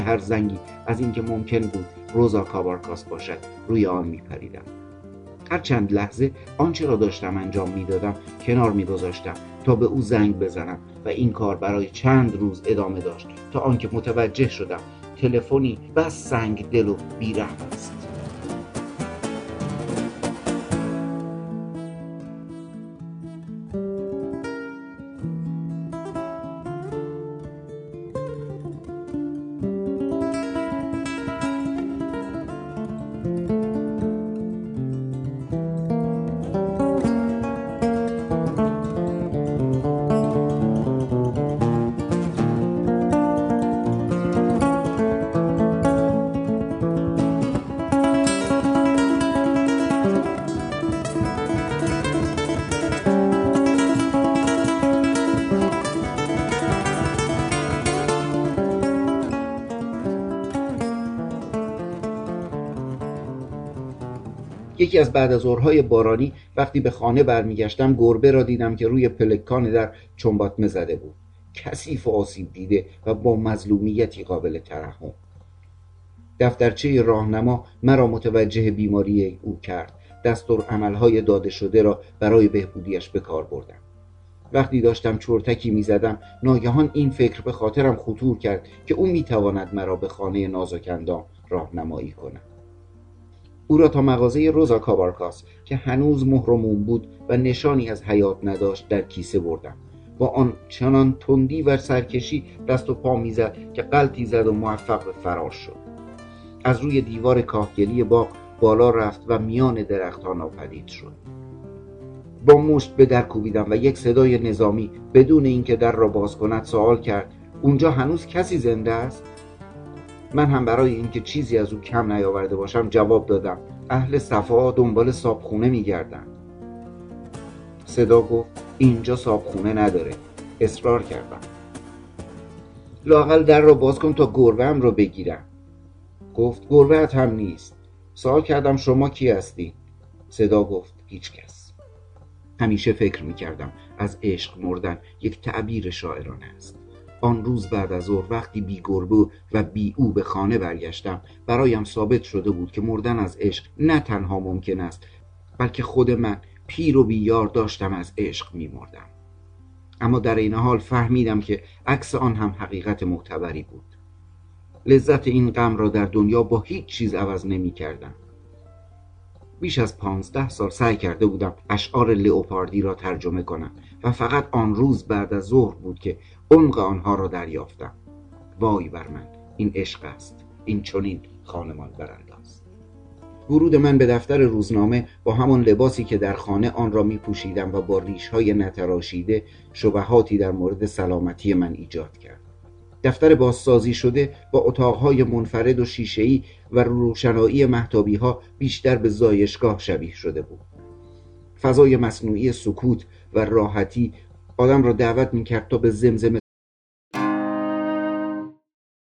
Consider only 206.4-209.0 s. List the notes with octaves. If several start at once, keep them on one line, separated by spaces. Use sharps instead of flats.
G#2 C3 D#4